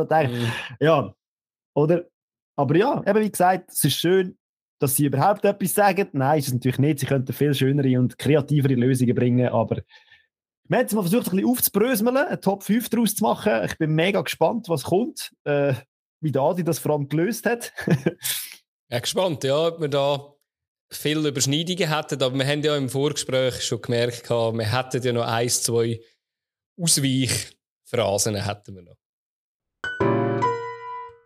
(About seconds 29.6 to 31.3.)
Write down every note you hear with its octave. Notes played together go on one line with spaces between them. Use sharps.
F#6
A#2 C#3 G3 C#4 E4 F4
A#4 B5